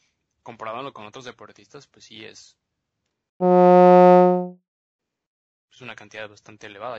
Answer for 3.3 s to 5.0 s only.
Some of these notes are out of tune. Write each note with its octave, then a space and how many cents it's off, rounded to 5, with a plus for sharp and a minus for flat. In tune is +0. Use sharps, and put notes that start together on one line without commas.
F#3 -45